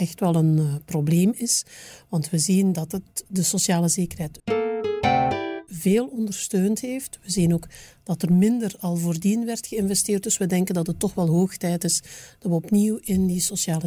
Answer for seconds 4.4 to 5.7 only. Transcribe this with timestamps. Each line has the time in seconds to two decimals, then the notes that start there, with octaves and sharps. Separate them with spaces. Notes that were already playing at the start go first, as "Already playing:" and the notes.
4.47 A#3 A4
4.84 G#4
5.03 D2 C3 A3 D5 F#5 G5
5.31 E4 G4 D5